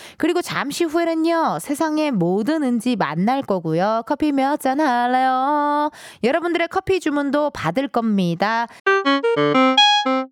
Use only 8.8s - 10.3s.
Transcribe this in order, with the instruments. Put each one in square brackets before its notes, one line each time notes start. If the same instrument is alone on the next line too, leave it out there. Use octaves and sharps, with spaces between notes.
[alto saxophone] G4
C#4
A#4
D3
C4
G#5
C4